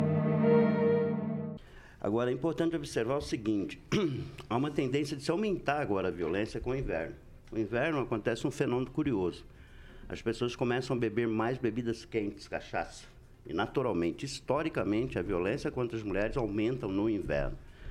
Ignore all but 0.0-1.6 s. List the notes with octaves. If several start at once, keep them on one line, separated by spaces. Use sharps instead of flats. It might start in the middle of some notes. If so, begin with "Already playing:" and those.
Already playing: G2 D#3 A3
A#4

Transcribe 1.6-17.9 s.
Agora, é importante observar o seguinte: há uma tendência de se aumentar agora a violência com o inverno. No inverno acontece um fenômeno curioso. As pessoas começam a beber mais bebidas quentes, cachaça. E, naturalmente, historicamente, a violência contra as mulheres aumenta no inverno.